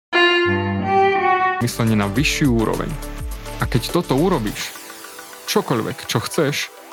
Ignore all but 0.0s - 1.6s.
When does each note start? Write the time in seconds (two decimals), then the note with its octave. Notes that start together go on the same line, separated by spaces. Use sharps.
0.12 F4
0.46 G2
0.83 G4
1.17 F#4